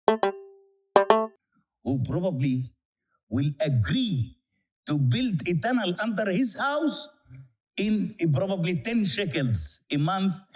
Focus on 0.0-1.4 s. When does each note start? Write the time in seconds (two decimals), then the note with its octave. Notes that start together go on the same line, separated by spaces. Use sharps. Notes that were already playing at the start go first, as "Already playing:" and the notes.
0.08 A3
0.23 G3
0.96 G3
1.10 A3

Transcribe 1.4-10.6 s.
who probably will agree to build a tunnel under his house in probably 10 shekels a month